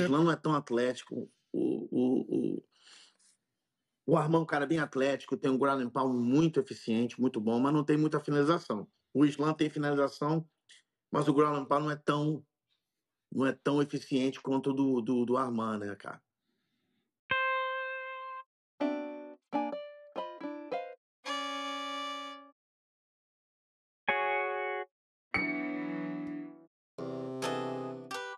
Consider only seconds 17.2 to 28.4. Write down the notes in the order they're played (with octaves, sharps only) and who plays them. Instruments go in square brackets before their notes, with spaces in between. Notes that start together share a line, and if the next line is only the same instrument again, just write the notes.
[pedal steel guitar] C5
[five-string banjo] B3 C4 D4 F#4 E5
A#3 D4 G#5
D5
F4 C5 D#5 B5
D4 E4
B4 C5 D#5 F5
[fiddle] C#4 D5
[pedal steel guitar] F#4 G#4 C#5 G#5
[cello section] E3 F#3 B3 [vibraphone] D4 [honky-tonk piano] C#7
[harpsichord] E2 [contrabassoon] C3
[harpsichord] E3 B3 D4 [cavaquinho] G#4 A4 D#5
[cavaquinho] G4 B4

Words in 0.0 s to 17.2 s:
É Islam não é tão atlético. O, o, o, o Armand é um cara bem atlético, tem um ground and pound muito eficiente, muito bom, mas não tem muita finalização. O Islam tem finalização, mas o ground and pound não é tão não é tão eficiente quanto o do, do, do Armand, né, cara?